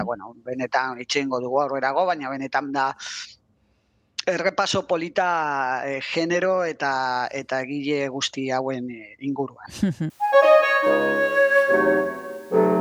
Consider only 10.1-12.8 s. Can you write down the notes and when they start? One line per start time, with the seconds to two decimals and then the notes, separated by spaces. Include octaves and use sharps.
10.21 G#5
10.33 C#5
10.42 D#5
10.63 C#5
10.83 C#2 C#3 G#3 D#4 C#5
11.68 E2 C3 F#3 A3 D#4
12.51 E2 C3 F#3 A3 D#4 A4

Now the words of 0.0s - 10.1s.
bueno benetan itxengo dugu aurrerago baina benetan da errepaso polita e, genero eta eta egile guzti hauen e, inguruan.